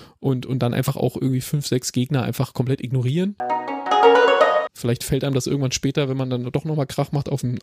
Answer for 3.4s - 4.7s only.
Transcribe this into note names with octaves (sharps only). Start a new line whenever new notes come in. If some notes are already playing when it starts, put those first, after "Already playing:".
Already playing: B2
D#4
C#4
F#3
G#4
C#4 A#4
B4
F#3
C#5
F3 D#5